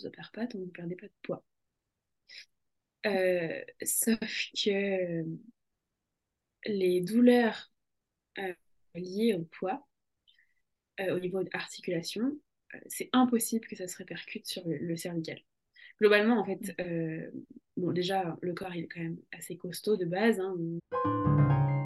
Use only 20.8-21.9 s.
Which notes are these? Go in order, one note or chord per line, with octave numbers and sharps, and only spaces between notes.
B4 C5 G#5 C6
A2 D4
D2 A2 D3 G3 G#3
D2 C#3 C4 A4 D#5 C7
C#5 G5 G#5 A#5
C7